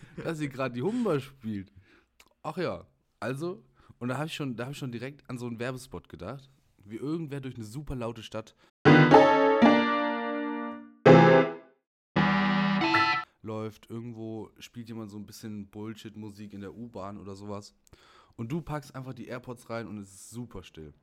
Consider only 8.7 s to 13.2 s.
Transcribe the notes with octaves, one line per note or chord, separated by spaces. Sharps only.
D3 D#3 B3 F4
C#4 D#4 A4
A#3 D4
C3 E3 A3 C4 F4 G#4
E2 G3
E4 F#5 A5
E6 A6 B6